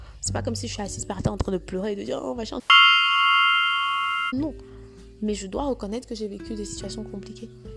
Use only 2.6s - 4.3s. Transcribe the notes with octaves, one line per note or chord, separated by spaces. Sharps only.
C#6 E6 F6 C7 F7 G7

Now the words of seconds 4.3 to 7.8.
Non. Mais je dois reconnaître que j'ai vécu des situations compliquées.